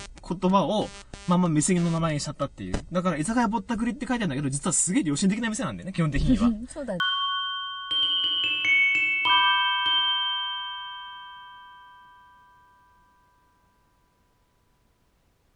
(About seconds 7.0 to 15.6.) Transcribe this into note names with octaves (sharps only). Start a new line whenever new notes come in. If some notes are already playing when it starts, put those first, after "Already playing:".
Already playing: C#6 F#6 G7
G7
F#7
F#7
E7
C#7
E7
B5 D6 G6 G7
G7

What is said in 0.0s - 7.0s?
言葉を、まんま店の名前にしちゃったっていう。だから、居酒屋ぼったくりって書いてあるんだけど、実はすげえ良心的な店なんだよね、基本的には。そうだね。